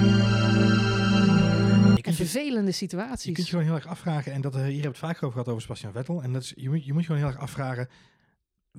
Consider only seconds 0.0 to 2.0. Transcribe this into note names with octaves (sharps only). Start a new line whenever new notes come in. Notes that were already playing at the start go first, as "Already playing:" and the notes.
Already playing: A2 G3 F6 G6
E6
F6
A2 E3 G3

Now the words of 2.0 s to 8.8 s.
en kunt je, vervelende je situaties. kunt je gewoon heel erg afvragen. En dat, eh, hier hebben we het vaak over gehad over Sebastian Vettel. En dat is, je, moet, je moet je gewoon heel erg afvragen.